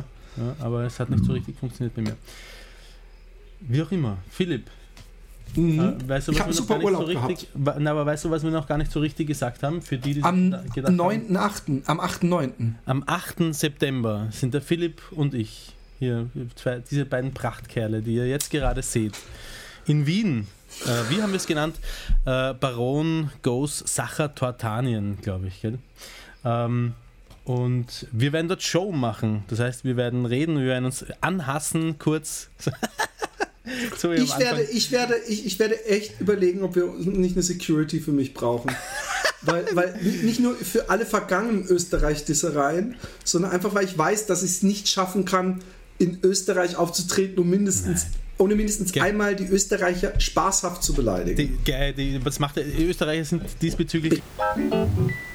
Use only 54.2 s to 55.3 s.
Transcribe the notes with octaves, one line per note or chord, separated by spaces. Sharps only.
C5 D#5 G#5 A#5 E6 G6
A3 C#4 D4 F#4
F3 A3 G4 A4 E5
F2 G#2
B2 D3 F3 F#4
B6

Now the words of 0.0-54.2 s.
ne? Ja, aber es hat nicht so richtig funktioniert bei mir. Wie auch immer. Philipp. Mhm. Äh, weißt du, was ich wir super Urlaub so richtig, na, aber weißt du, was wir noch gar nicht so richtig gesagt haben? Für die, die am 9.8., am 8.9. Am 8. September sind der Philipp und ich, hier, zwei, diese beiden Prachtkerle, die ihr jetzt gerade seht, in Wien. Äh, wie haben wir es genannt? Äh, Baron Goes Sacher Tortanien, glaube ich. Ähm, und wir werden dort Show machen. Das heißt, wir werden reden, wir werden uns anhassen, kurz. so ich, werde, ich, werde, ich, ich werde echt überlegen, ob wir nicht eine Security für mich brauchen. weil, weil nicht nur für alle vergangenen Österreich-Dissereien, sondern einfach, weil ich weiß, dass ich es nicht schaffen kann, in Österreich aufzutreten, um mindestens Nein ohne mindestens Ge einmal die Österreicher spaßhaft zu beleidigen. Die, die, was macht, die Österreicher sind diesbezüglich